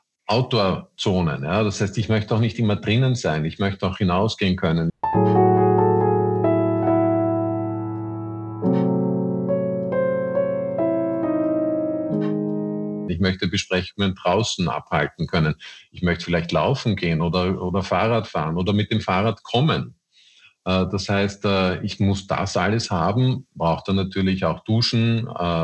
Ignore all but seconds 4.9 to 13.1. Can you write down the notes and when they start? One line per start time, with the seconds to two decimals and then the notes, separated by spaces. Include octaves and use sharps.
5.03 A5
5.13 A2 F#3 A3 G#4 G#5
5.35 F#4 F#5
5.57 G#4 G#5
5.78 A4 A5
6.00 G#4 G#5
6.44 E4 E5
6.83 F#5
6.87 E4 E5
8.62 C3 F#3 A3
9.49 C#5
9.92 C5
10.35 C#5
10.78 E4 E5
11.23 D#4 D#5
12.10 D#3 G#3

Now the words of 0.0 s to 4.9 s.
Outdoor-Zonen. Ja. Das heißt, ich möchte auch nicht immer drinnen sein. Ich möchte auch hinausgehen können.